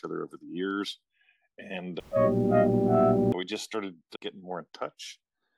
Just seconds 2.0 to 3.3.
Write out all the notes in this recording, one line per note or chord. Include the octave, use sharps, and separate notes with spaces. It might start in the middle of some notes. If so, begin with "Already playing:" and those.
B1 A#2 G3 C#5 D#5
D#5 F5
E5 F#5